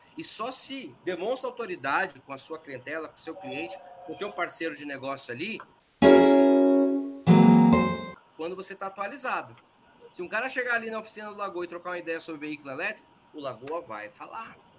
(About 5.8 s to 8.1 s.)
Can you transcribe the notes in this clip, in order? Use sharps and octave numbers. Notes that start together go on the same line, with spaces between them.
C#4 E4 F#4 G#4 A#4 C#5
E3 F#3 G#3 A#3 C4
C5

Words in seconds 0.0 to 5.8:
E só se demonstra autoridade com a sua clientela, com o seu cliente, com o teu parceiro de negócio ali,